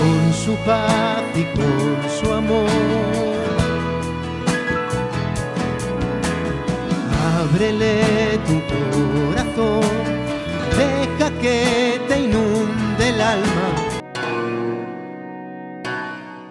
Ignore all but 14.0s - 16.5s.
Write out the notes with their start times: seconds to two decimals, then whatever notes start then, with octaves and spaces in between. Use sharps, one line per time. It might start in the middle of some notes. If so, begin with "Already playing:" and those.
Already playing: C#3 F#3 B3 D#4
14.15 B2
14.23 A#2
15.85 B2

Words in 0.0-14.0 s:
su paz y con su amor. Ábrele tu corazón, deja que te inunde el alma